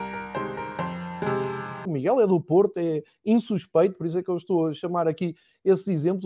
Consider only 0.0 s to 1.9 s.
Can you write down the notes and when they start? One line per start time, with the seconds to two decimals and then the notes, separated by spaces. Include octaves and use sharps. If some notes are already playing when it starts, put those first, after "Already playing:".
Already playing: C2 A#4
0.13 A#4
0.35 C3 D#3 G#3 C5
0.57 A#4
0.79 F2 C5
1.22 C3 G#3